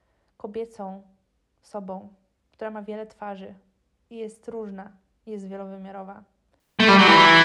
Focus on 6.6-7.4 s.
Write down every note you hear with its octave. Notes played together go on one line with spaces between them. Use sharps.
A3
G3
F#3
E3